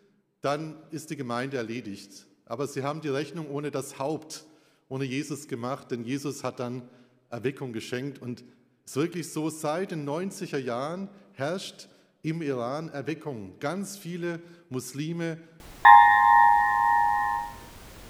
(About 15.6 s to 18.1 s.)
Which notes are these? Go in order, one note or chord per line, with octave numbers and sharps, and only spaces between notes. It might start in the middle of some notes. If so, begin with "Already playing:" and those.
G#5 A#5 C6 A6 A#6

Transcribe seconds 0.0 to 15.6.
dann ist die Gemeinde erledigt. Aber sie haben die Rechnung ohne das Haupt, ohne Jesus gemacht, denn Jesus hat dann Erweckung geschenkt. Und es ist wirklich so, seit den 90er Jahren herrscht im Iran Erweckung. Ganz viele Muslime